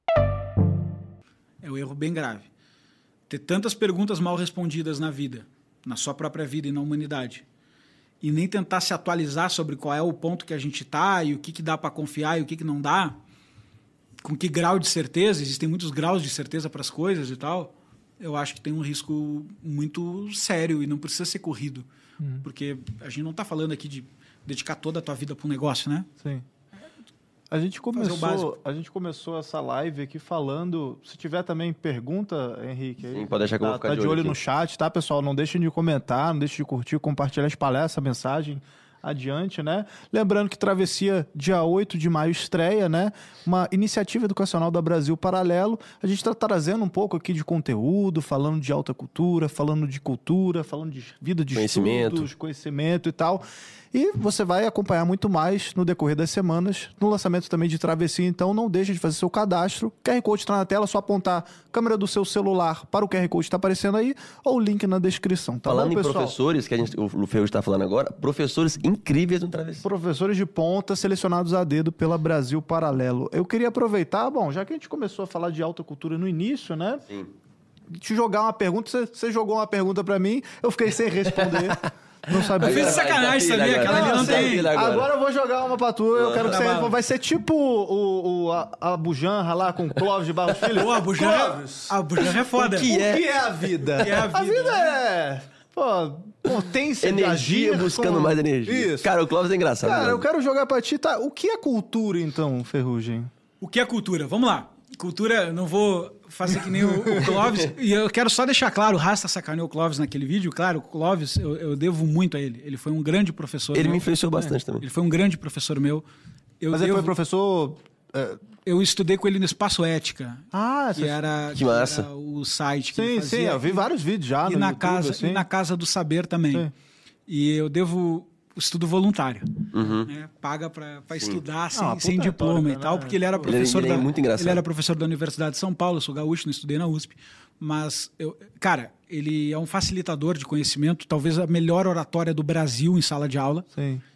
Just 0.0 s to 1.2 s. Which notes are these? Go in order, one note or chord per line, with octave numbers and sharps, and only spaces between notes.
E5
G1 D5
G2 D3 F3